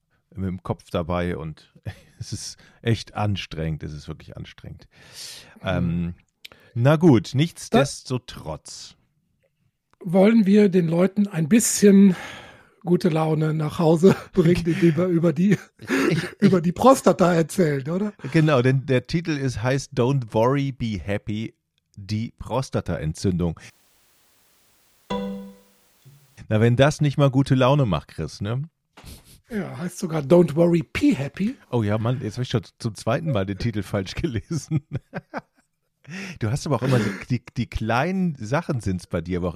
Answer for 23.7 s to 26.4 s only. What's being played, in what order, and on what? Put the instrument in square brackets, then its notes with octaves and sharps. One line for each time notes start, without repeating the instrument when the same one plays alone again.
[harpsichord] G3 B4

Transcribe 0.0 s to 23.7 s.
mit dem Kopf dabei und es ist echt anstrengend. Es ist wirklich anstrengend. Ähm, na gut, nichtsdestotrotz. Wollen wir den Leuten ein bisschen gute Laune nach Hause bringen, indem wir über die, ich, über die Prostata erzählen, oder? Genau, denn der Titel ist, heißt Don't Worry, Be Happy die Prostataentzündung.